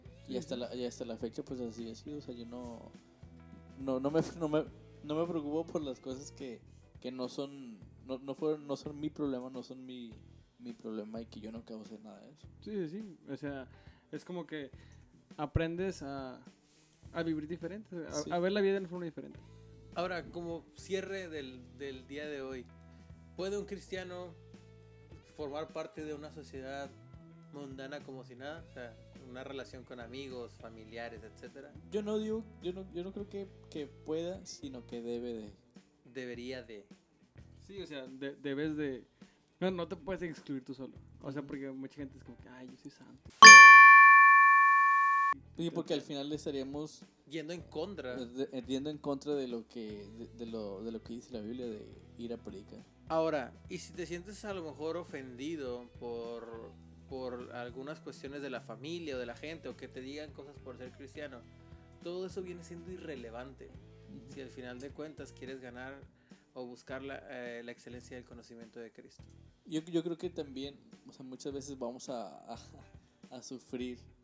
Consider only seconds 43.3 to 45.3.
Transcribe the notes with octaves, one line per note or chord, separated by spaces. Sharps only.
C#6 A6 D7